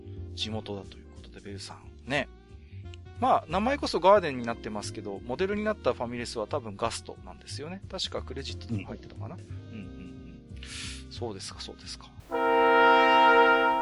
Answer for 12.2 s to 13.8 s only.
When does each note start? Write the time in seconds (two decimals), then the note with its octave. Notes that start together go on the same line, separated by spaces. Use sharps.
12.30 C4 E4 A#4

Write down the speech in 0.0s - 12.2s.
地元だということで、ベルさん。ね。まあ、名前こそガーデンになってますけど、モデルになったファミレスは多分ガストなんですよね。確かクレジットでも入ってたかな。うん、うん、うん。そうですか、そうですか。